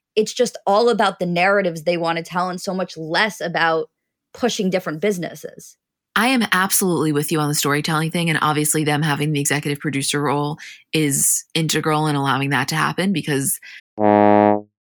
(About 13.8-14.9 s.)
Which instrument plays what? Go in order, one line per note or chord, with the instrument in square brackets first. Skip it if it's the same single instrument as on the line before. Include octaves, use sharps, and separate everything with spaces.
[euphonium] G#2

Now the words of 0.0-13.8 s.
It's just all about the narratives they want to tell and so much less about pushing different businesses. I am absolutely with you on the storytelling thing. And obviously, them having the executive producer role is integral in allowing that to happen because